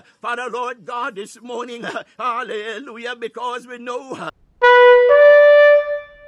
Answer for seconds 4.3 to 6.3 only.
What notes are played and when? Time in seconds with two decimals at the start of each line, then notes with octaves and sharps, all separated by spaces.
4.63 B4
5.10 D5